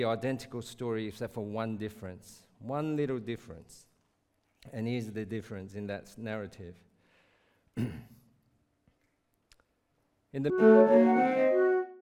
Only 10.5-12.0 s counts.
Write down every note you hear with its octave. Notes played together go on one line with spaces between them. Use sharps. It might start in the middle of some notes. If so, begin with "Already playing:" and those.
Already playing: F#4
A3 A4
C#5
A#3 F#4
F#5
C4 C5
D#5
F#4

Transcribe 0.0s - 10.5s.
identical story, except for one difference, one little difference. And here's the difference in that narrative. in the